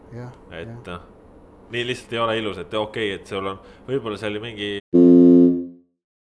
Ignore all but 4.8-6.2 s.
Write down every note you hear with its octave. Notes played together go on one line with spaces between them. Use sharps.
F2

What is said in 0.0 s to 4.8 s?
jah. et noh, nii lihtsalt ei ole ilus, et okei okay,, et sul on, võib-olla see oli mingi